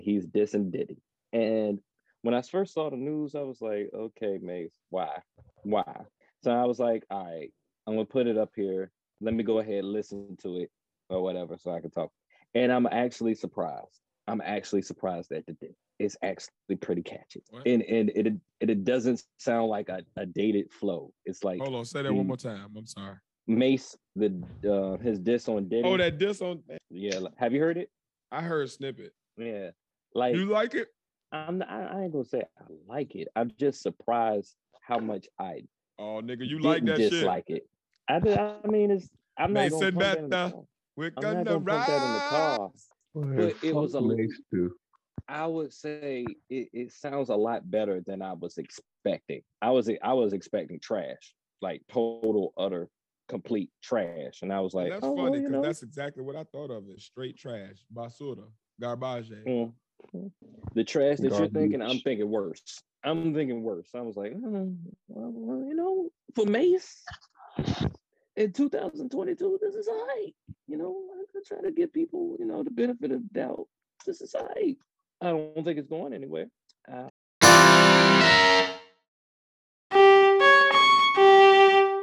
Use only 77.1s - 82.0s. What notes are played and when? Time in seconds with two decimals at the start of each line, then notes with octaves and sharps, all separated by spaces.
77.42 E3 G3 C4 F4 D5
78.21 A#4 E5
79.93 G4
80.41 C#5
80.72 C#6
81.17 G4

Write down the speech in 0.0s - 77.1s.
he's dissing Diddy. And when I first saw the news, I was like, okay, Mase, why? Why? So I was like, all right, I'm gonna put it up here. Let me go ahead and listen to it or whatever so I can talk. And I'm actually surprised. I'm actually surprised at the diss. It's actually pretty catchy. What? And and it, it it doesn't sound like a, a dated flow. It's like Hold on, say that the- one more time. I'm sorry. Mase, the uh, his diss on Diddy. Oh, that diss on. yeah. Have you heard it? I heard a snippet. Yeah. Like You like it? I'm not, I I ain't gonna say I like it. I'm just surprised how much I Oh, nigga, you like didn't that shit? dislike it. I I mean it's I'm not Mason gonna pump that in the Betha. car. We're I'm not gonna gonna pump that in the ride. car. But But it was a- Mase too. I would say it, it sounds a lot better than I was expecting. I was I was expecting trash, like total, utter, complete trash, and I was like, And that's oh, funny you because know. that's exactly what I thought of it. Straight trash, basura, garbage. Mm. The trash that you're thinking, I'm thinking worse. I'm thinking worse. I was like, hmm, well, you know, for Mase in 2022, this is all right. You know, I I try to give people, you know, the benefit of doubt. This is all right. I don't think it's going anywhere. I